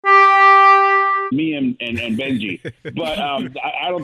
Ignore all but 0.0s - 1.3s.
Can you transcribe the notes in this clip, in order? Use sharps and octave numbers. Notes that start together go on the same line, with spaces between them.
G4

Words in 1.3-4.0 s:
me and, and, and Bengie. but um, I, I don't